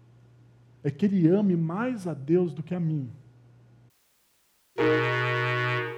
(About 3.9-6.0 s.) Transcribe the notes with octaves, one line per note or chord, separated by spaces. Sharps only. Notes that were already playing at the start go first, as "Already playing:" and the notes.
B2 D#4 G#4 A#4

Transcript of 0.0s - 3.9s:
É que ele ame mais a Deus do que a mim.